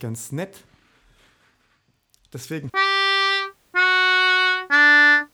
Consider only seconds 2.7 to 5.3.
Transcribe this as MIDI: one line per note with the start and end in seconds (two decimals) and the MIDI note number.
2.75 3.43 67
3.76 4.60 66
4.71 5.17 62